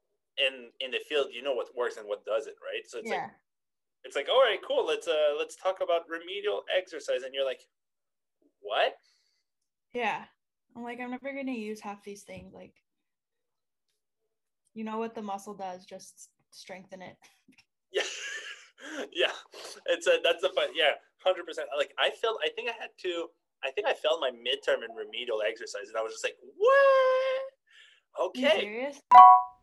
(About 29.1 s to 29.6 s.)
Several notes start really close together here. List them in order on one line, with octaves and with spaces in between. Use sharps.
B5 F#5 C#6